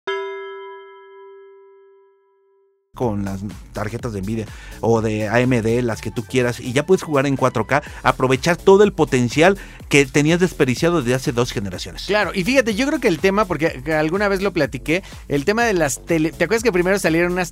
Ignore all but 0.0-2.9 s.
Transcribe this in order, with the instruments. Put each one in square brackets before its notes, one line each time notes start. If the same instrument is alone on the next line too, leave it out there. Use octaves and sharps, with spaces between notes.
[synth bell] G4 B5 E6 G#6 C7 G7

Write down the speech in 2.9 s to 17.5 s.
con las tarjetas de Nvidia o de AMD, las que tú quieras, y ya puedes jugar en 4K, aprovechar todo el potencial que tenías desperdiciado desde hace dos generaciones. Claro, y fíjate, yo creo que el tema, porque alguna vez lo platiqué, el tema de las tele... ¿Te acuerdas que primero salieron unas